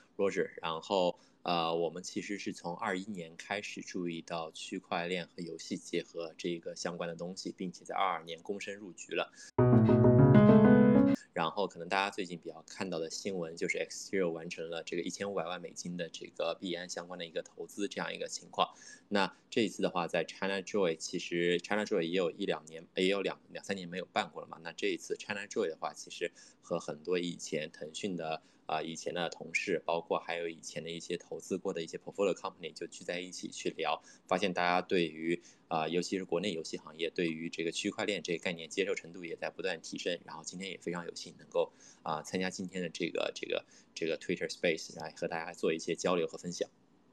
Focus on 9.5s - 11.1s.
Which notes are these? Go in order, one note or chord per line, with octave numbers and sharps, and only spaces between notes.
B2
A2
B2
B2
C#3
G#3
A3
B3
C#4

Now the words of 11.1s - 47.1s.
然后可能大家最近比较看到的新闻就是 XZERO 完成了这个一千五百万美金的这个币安相关的一个投资这样一个情况。那这一次的话，在 ChinaJoy 其实 ChinaJoy 也有一两年，也有两两三年没有办过了嘛。那这一次 ChinaJoy 的话，其实 和很多以前腾讯的。啊，以前的同事，包括还有以前的一些投资过的一些 portfolio company，就聚在一起去聊，发现大家对于啊，尤其是国内游戏行业，对于这个区块链这个概念接受程度也在不断提升。然后今天也非常有幸能够啊参加今天的这个这个这个 Twitter Space，来和大家做一些交流和分享。